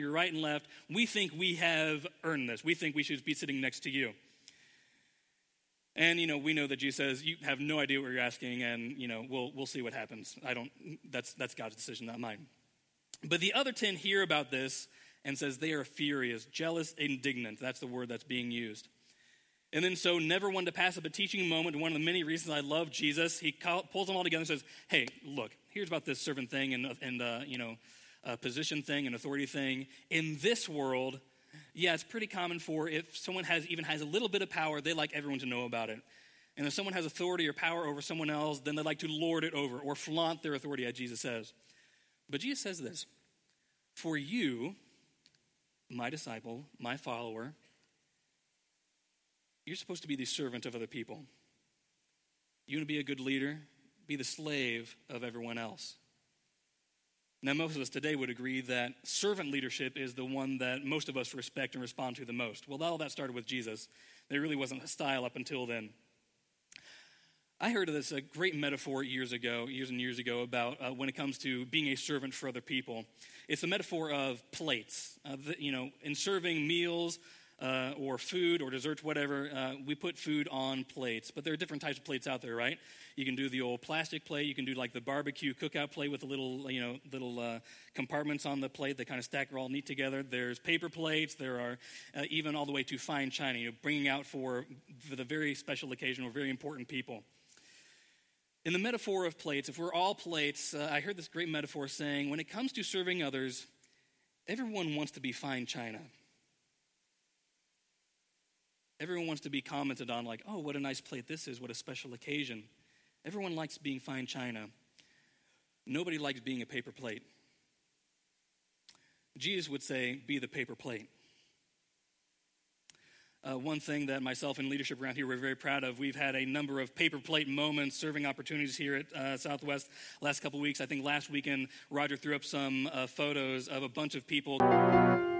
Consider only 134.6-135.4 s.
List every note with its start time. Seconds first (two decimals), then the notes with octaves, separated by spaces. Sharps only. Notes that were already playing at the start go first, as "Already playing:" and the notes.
Already playing: B2 F#3 B3 G4 G5
134.71 F4 F5
134.92 F4 F5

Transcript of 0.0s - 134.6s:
your right and left, we think we have earned this. We think we should be sitting next to you. And you know, we know that Jesus says you have no idea what you're asking, and you know, we'll we'll see what happens. I don't. That's that's God's decision, not mine. But the other 10 hear about this and says they are furious, jealous, indignant. That's the word that's being used. And then, so never one to pass up a teaching moment. One of the many reasons I love Jesus, he call, pulls them all together and says, "Hey, look, here's about this servant thing and and uh, you know, position thing and authority thing. In this world, yeah, it's pretty common for if someone has even has a little bit of power, they like everyone to know about it. And if someone has authority or power over someone else, then they like to lord it over or flaunt their authority, as Jesus says. But Jesus says this For you, my disciple, my follower, you're supposed to be the servant of other people. You want to be a good leader? Be the slave of everyone else. Now, most of us today would agree that servant leadership is the one that most of us respect and respond to the most. Well, all that started with Jesus. There really wasn't a style up until then. I heard of this a great metaphor years ago, years and years ago, about uh, when it comes to being a servant for other people. It's a metaphor of plates. Uh, the, you know, in serving meals uh, or food or desserts, whatever, uh, we put food on plates. But there are different types of plates out there, right? You can do the old plastic plate. You can do like the barbecue cookout plate with the little, you know, little uh, compartments on the plate that kind of stack all neat together. There's paper plates. There are uh, even all the way to fine china, you know, bringing out for, for the very special occasion or very important people. In the metaphor of plates, if we're all plates, uh, I heard this great metaphor saying when it comes to serving others, everyone wants to be fine china. Everyone wants to be commented on, like, oh, what a nice plate this is, what a special occasion. Everyone likes being fine china. Nobody likes being a paper plate. Jesus would say, be the paper plate. Uh, one thing that myself and leadership around here we're very proud of, we've had a number of paper plate moments, serving opportunities here at uh, Southwest last couple weeks. I think last weekend, Roger threw up some uh, photos of a bunch of people